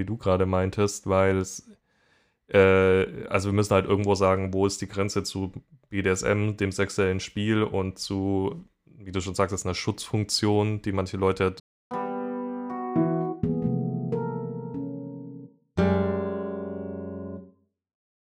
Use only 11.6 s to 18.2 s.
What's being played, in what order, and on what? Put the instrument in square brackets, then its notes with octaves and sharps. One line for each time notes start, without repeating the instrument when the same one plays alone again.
[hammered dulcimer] G3 B3
F#4
[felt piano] E3
[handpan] E3 G3 A#3 B3 G#4
C3 F3 A3
A4 A#4
C#4
[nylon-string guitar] F#2 G3 G#3